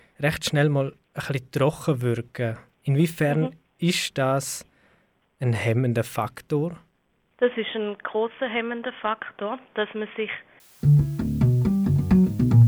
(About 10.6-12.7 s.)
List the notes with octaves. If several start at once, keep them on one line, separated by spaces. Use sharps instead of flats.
D3
E4
D1
B2
G3
F#1
F#2
F#3
G#2
B1
A#2